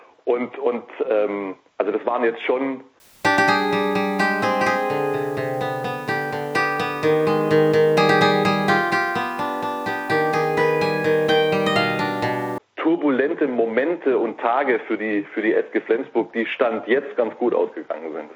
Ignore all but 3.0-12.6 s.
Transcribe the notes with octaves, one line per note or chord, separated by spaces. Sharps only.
D4 G4
G4
G3 G#4
G3
G3
G#3 G4
C4 G#4
G4
C4 G#4
D3
C3
C3
B3
B3
D3 G4
D3
B3 G4
B3
D#3
G#3
D#3
D#3
G3 G#4
G4
G3 G#4
G3 G#4
F4 G4
F4 G4
B3
D4
D4
B3 G4
D#3 G4
D#3 G#4
D#3 B4
G3 G#5
D#3
D#3 G5
G3
D#5
B2 F5
D4
B2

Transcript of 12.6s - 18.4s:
turbulente Momente und Tage für die für die SG Flensburg, die stand jetzt ganz gut ausgegangen sind.